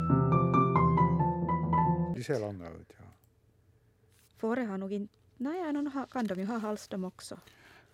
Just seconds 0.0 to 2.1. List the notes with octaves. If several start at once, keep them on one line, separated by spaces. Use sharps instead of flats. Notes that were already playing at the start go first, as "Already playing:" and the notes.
Already playing: E2 E6
C3
F3 D6
C3 D6
E2 C6
F3 B5
F3 A5
E2
B5
E2
B5
A5
F3